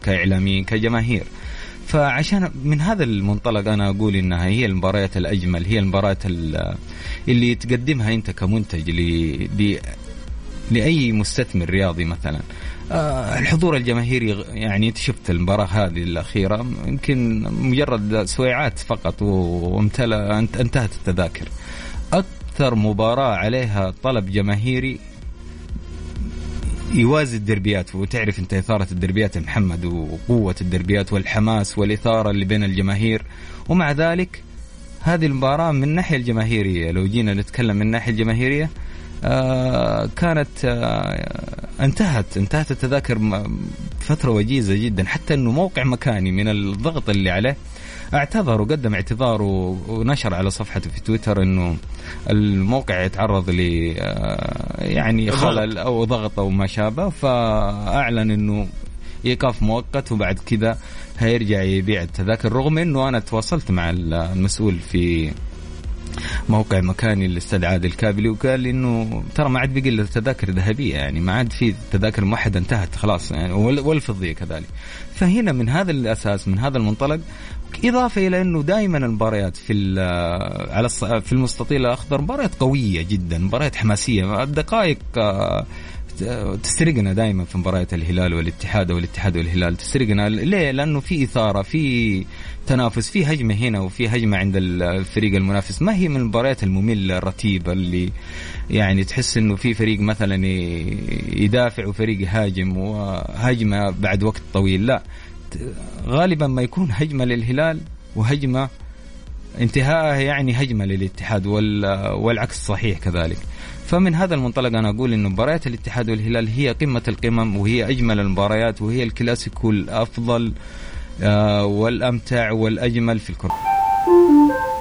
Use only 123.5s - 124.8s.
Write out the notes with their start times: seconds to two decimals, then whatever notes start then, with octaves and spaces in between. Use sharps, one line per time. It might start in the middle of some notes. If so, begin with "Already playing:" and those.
Already playing: A5
123.65 G5
123.86 G5
124.07 F4
124.28 D4
124.49 C5